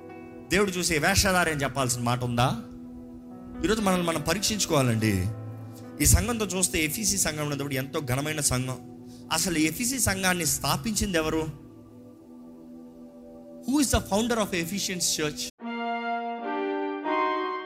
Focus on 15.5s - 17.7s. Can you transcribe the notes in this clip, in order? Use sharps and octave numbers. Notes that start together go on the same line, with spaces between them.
A#3 F5
D4 G4 G5
D#4 F#4 C6